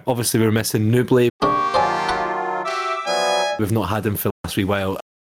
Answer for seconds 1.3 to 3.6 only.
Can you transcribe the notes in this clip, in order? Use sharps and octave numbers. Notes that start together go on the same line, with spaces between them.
C3 G3 A#3 D4 G4 C#6
D#3 F#3 F4 C5 D5 G#5 A5
F#5 B5 C#6
F#4 G4 E5 D6 E6
F3 F#3 B3 D5 E5 G#5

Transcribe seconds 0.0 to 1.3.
Obviously, we're missing Nouble.